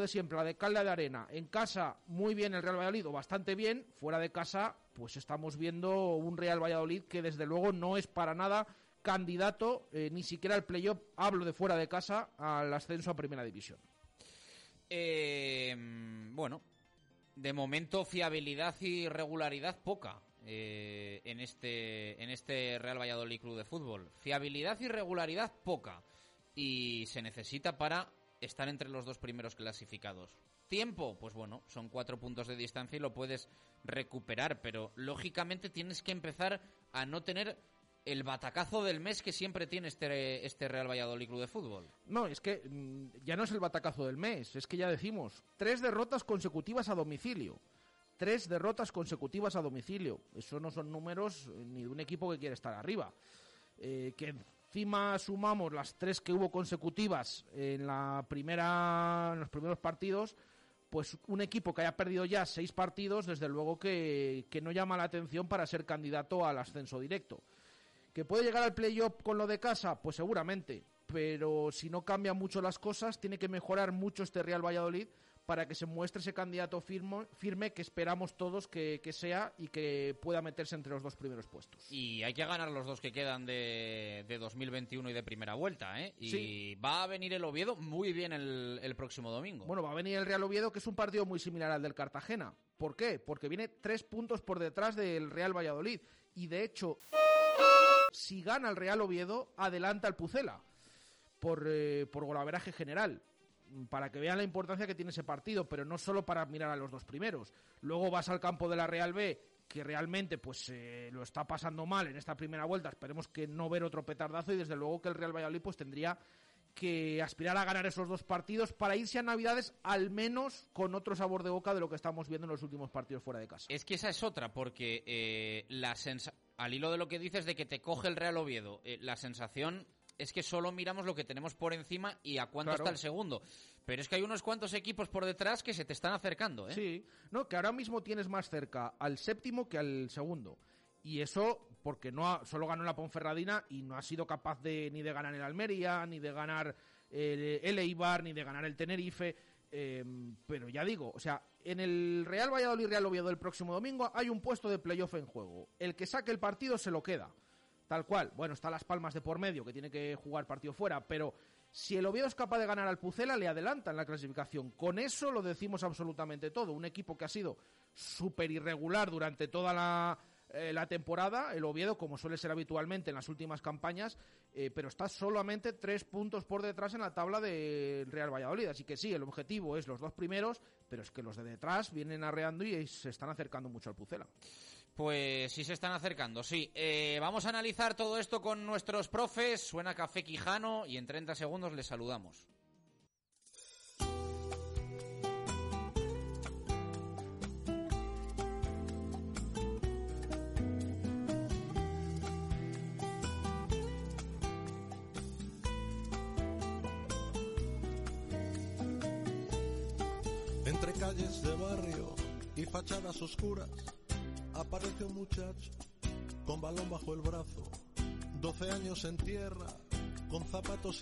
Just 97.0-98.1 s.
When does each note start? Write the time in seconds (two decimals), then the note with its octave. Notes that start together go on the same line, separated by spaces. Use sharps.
97.14 D#5
97.59 C#5 E6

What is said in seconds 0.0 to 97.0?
de siempre, la de Calda de Arena. En casa, muy bien el Real Valladolid, o bastante bien. Fuera de casa, pues estamos viendo un Real Valladolid que desde luego no es para nada candidato, eh, ni siquiera al playoff, hablo de fuera de casa, al ascenso a Primera División. Eh, bueno, de momento fiabilidad y regularidad poca eh, en este en este Real Valladolid Club de Fútbol. Fiabilidad y regularidad poca y se necesita para estar entre los dos primeros clasificados. Tiempo, pues bueno, son cuatro puntos de distancia y lo puedes recuperar, pero lógicamente tienes que empezar a no tener el batacazo del mes que siempre tiene este, este Real Valladolid Club de Fútbol. No, es que mm, ya no es el batacazo del mes, es que ya decimos, tres derrotas consecutivas a domicilio. Tres derrotas consecutivas a domicilio. Eso no son números eh, ni de un equipo que quiere estar arriba. Eh, que encima sumamos las tres que hubo consecutivas en la primera en los primeros partidos, pues un equipo que haya perdido ya seis partidos, desde luego que, que no llama la atención para ser candidato al ascenso directo. ¿Que puede llegar al playoff con lo de casa? Pues seguramente. Pero si no cambian mucho las cosas, tiene que mejorar mucho este Real Valladolid para que se muestre ese candidato firme, firme que esperamos todos que, que, sea y que pueda meterse entre los dos primeros puestos. Y hay que ganar los dos que quedan de, de 2021 y de primera vuelta, ¿eh? Y Sí. va a venir el Oviedo muy bien el, el próximo domingo. Bueno, va a venir el Real Oviedo, que es un partido muy similar al del Cartagena. ¿Por qué? Porque viene tres puntos por detrás del Real Valladolid. Y de hecho,